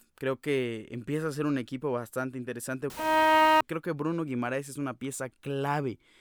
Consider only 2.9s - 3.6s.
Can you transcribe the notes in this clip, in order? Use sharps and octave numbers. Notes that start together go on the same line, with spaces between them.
D#4